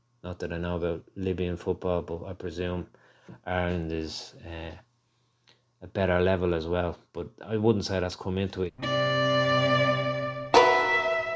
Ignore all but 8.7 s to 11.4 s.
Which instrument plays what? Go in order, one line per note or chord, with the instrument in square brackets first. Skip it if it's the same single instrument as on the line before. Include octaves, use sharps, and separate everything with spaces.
[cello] C3 D5
[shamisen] F#4 A#4 B4 [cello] E5